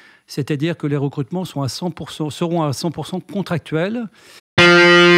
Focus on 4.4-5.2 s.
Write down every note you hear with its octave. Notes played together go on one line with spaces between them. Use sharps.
F3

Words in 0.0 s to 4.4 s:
C'est-à-dire que les recrutements sont à 100%, seront à 100% contractuels.